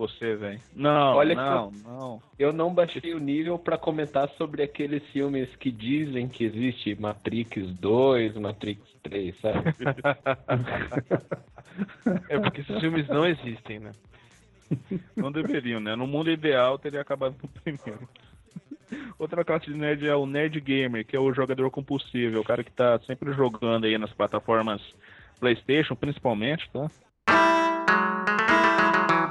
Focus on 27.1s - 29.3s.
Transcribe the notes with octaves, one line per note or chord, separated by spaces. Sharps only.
G3 A3 E4
F#3 G#3
G#3
A3
G#3 A#3 E4
G3 A3
F#3 G#3
F#3 G#3
E3 F#3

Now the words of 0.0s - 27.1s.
você, velho. Não, Olha que não, não. Eu não baixei o nível pra comentar sobre aqueles filmes que dizem que existe Matrix 2, Matrix 3, sabe? É porque esses filmes não existem, né? Não deveriam, né? No mundo ideal teria acabado no primeiro. Outra classe de nerd é o nerd gamer, que é o jogador compulsivo, é o cara que tá sempre jogando aí nas plataformas PlayStation, principalmente, tá?